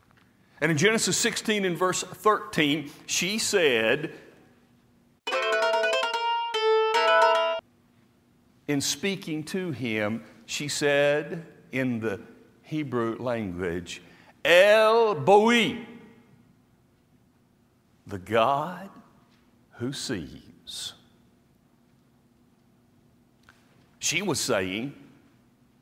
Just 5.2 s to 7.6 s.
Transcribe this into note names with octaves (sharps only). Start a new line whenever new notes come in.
B4
A3 D4 F#4 C5
C5
B4
A#4
A#4
B4
C5
A#4
A#4
A4
B3 E4 A4 A#4
B4
A#4
A#4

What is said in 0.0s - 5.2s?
And in Genesis 16 and verse 13, she said,